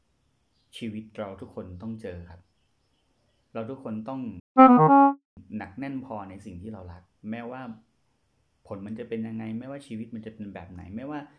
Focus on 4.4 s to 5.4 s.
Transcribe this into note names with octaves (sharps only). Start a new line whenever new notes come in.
C4
B3
D#3
C#4